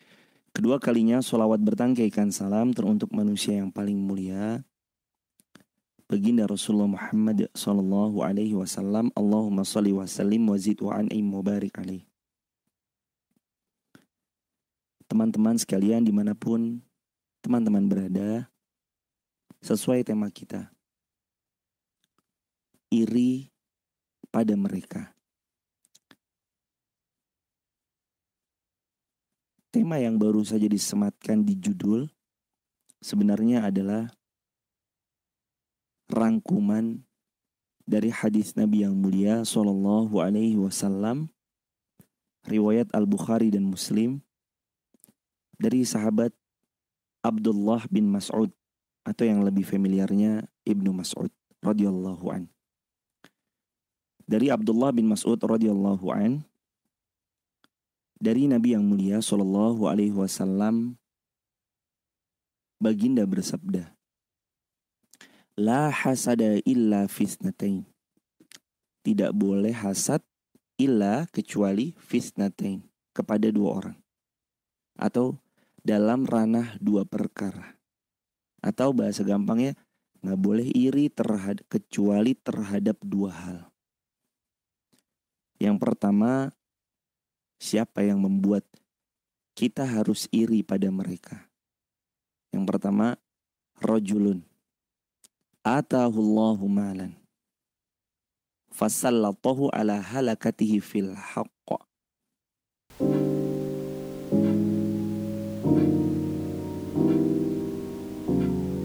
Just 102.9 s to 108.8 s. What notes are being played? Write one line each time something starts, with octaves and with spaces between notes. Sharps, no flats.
D3 G3 C4 D#4
G#2 E3 G#3 C#4
F#2 D3 F3 A#3 D#4
D#3 G3 B3 E4
E2 C#3 F#3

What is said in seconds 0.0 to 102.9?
Kedua kalinya solawat bertangkaikan salam teruntuk manusia yang paling mulia, Baginda Rasulullah Muhammad sallallahu alaihi wasallam Allahumma salli wa sallim wa zid wa an'im mubarik alaih. Teman-teman sekalian di mana pun teman-teman berada Sesuai tema kita. Iri pada mereka. Tema yang baru saja disematkan di judul sebenarnya adalah rangkuman dari hadis Nabi yang mulia Shallallahu Alaihi Wasallam riwayat Al Bukhari dan Muslim dari sahabat Abdullah bin Mas'ud atau yang lebih familiarnya Ibnu Mas'ud radhiyallahu an. Dari Abdullah bin Mas'ud radhiyallahu an dari Nabi yang mulia Shallallahu alaihi wasallam baginda bersabda La hasada illa fisnatain. Tidak boleh hasad illa kecuali fisnatain. Kepada dua orang. Atau dalam ranah dua perkara. Atau bahasa gampangnya, nggak boleh iri terhadap kecuali terhadap dua hal. Yang pertama, siapa yang membuat kita harus iri pada mereka? Yang pertama, rojulun atahullahu malan. Fasallatahu ala halakatihi fil haqq.